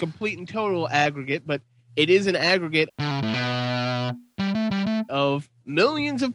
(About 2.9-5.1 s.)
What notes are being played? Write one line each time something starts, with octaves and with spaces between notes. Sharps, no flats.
D3
C#3
A2
B2
G3
A3
G3
A3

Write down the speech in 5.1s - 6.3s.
of millions of